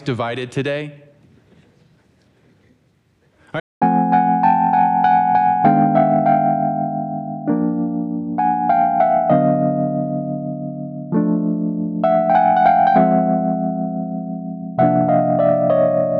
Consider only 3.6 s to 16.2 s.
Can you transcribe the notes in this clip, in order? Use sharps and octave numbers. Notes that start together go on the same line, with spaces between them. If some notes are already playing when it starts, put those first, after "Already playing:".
F3 A3 C4 F#5 G#5
F#5 G#5
G5 A5
F#5 G#5
F#5 G#5
F#5 G#5
D#3 G#3 B3 D4 F5 G5
E5 F#5
F5 G5
F3 A#3 D4
F#5 G#5
F5 G5
E5 F#5
D3 F#3 B3 D4 D#5 F5
F3 A3 D4
E5 F#5
G5
F#5 G#5
F#5
F5 G5
G5
F3 G#3 C4 E5 F#5
C3 F3 A#3 D4 E5 F#5
D#5 F5
D5 E5
C#5 D#5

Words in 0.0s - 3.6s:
divided today? All